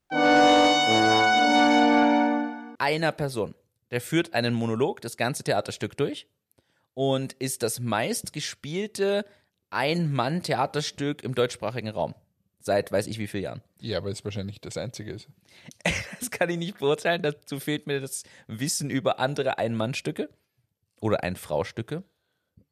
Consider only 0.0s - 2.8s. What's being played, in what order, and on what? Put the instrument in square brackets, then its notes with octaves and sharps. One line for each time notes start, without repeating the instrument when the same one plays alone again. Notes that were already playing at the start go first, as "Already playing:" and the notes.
[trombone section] D#3 B3 D4 [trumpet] F#5
[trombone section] A2
A#3 D4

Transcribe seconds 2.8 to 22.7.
einer Person. Der führt einen Monolog, das ganze Theaterstück durch und ist das meistgespielte Ein-Mann-Theaterstück im deutschsprachigen Raum. Seit weiß ich wie vielen Jahren. Ja, aber es wahrscheinlich das einzige ist. Das kann ich nicht beurteilen. Dazu fehlt mir das Wissen über andere Ein-Mann-Stücke oder Ein-Frau-Stücke.